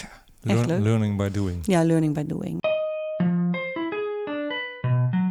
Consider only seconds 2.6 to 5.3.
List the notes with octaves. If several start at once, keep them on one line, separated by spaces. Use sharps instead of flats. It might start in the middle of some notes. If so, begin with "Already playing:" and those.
D#5
F3
C5
E4
G#4
D4
B4
B2
F#3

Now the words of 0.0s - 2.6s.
Ja, leuk. Learning by doing. Ja, learning by doing.